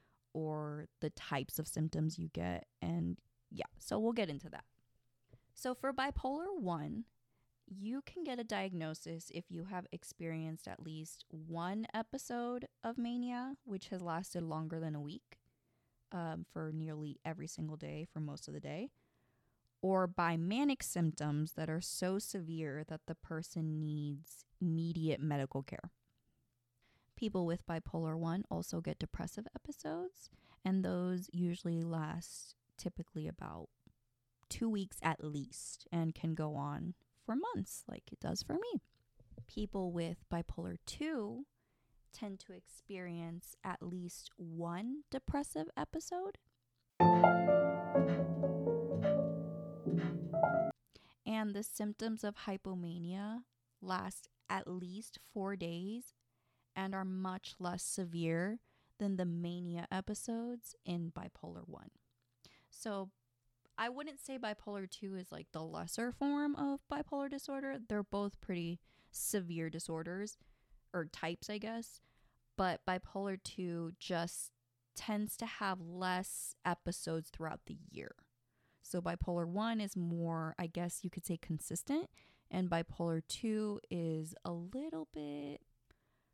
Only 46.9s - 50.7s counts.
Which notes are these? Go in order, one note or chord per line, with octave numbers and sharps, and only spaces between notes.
A2 F3 A5
F5
D5
F2 E3 C#5
C#5
C#5
A#4
A2 E3 C#5
D5
C#5
E2 D3 F3
E5
F5
E5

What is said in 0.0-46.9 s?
or the types of symptoms you get and yeah, so we'll get into that. So, for bipolar 1, you can get a diagnosis if you have experienced at least one episode of mania, which has lasted longer than a week um, for nearly every single day for most of the day, or by manic symptoms that are so severe that the person needs immediate medical care. People with bipolar 1 also get depressive episodes, and those usually last typically about two weeks at least and can go on for months, like it does for me. People with bipolar 2 tend to experience at least one depressive episode,